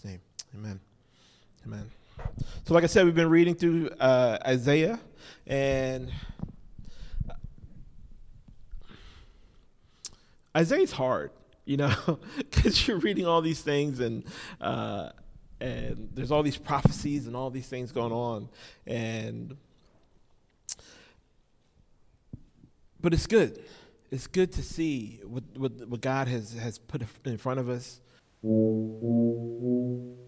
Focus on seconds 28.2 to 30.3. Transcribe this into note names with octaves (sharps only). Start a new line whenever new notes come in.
A2
A#2
B2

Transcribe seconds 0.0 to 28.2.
name, Amen. Amen. So, like I said, we've been reading through uh, Isaiah, and Isaiah's hard, you know, because you're reading all these things, and uh, and there's all these prophecies and all these things going on, and but it's good. It's good to see what what, what God has has put in front of us,